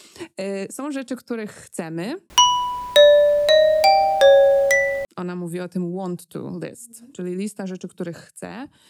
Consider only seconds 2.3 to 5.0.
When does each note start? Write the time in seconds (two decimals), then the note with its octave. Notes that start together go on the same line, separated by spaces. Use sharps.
2.38 B5
2.96 D5
3.49 D#5
3.84 G5
4.21 C#5
4.71 B6